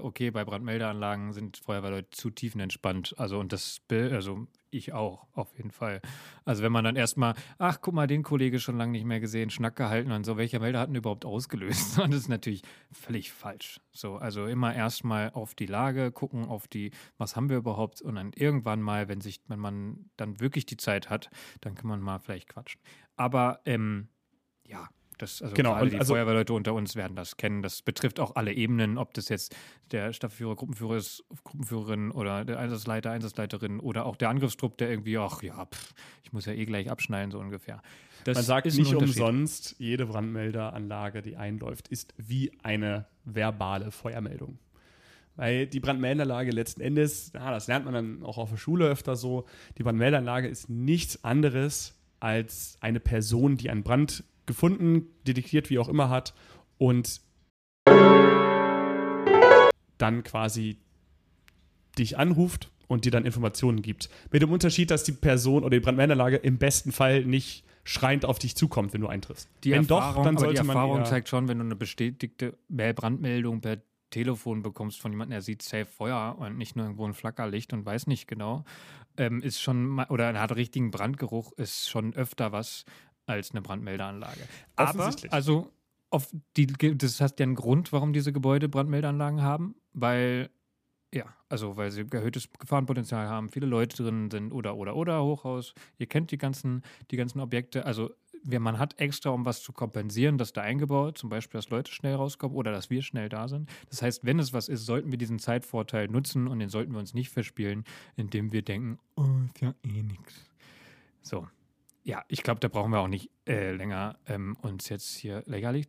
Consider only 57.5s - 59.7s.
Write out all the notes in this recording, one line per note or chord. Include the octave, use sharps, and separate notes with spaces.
C#3 G3 A4 C#5
G4
A4
B4
C#5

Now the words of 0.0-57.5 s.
okay, bei Brandmeldeanlagen sind Feuerwehrleute zu tiefenentspannt. Also und das, also ich auch, auf jeden Fall. Also wenn man dann erstmal, ach, guck mal, den Kollege schon lange nicht mehr gesehen, Schnack gehalten und so, welcher Melder hat denn überhaupt ausgelöst? Und das ist natürlich völlig falsch. So, also immer erstmal auf die Lage gucken, auf die, was haben wir überhaupt? Und dann irgendwann mal, wenn sich, wenn man dann wirklich die Zeit hat, dann kann man mal vielleicht quatschen. Aber ähm, ja, das, also Genau, und die also- Feuerwehrleute unter uns werden das kennen. Das betrifft auch alle Ebenen, ob das jetzt der Staffelführer, Gruppenführer ist, Gruppenführerin oder der Einsatzleiter, Einsatzleiterin oder auch der Angriffstrupp, der irgendwie, ach ja, pff, ich muss ja eh gleich abschneiden, so ungefähr. Das Man sagt nicht umsonst, jede Brandmelderanlage, die einläuft, ist wie eine verbale Feuermeldung. Weil die Brandmeldeanlage letzten Endes, ja, das lernt man dann auch auf der Schule öfter so, die Brandmeldeanlage ist nichts anderes als eine Person, die einen Brand gefunden, detektiert, wie auch immer hat und